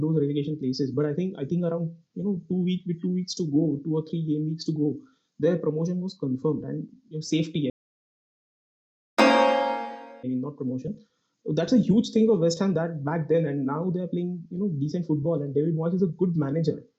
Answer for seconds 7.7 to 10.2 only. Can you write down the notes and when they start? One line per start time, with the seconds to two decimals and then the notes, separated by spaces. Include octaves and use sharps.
9.18 A#3 C#4 C5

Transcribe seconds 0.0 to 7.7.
those relegation places. But I think I think around you know two week with two weeks to go, two or three game weeks to go, their promotion was confirmed and you know, safety.